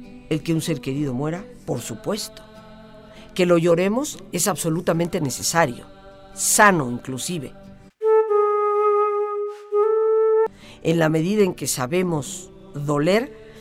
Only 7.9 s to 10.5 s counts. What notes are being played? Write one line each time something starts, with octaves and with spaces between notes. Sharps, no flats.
A4
G#4
G#4
A4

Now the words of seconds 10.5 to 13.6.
En la medida en que sabemos doler,